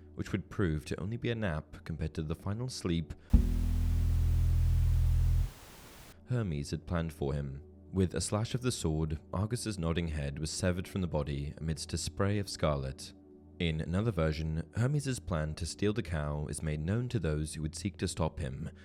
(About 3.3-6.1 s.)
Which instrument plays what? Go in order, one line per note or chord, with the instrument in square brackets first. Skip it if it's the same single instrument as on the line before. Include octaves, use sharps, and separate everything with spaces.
[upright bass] E1 B2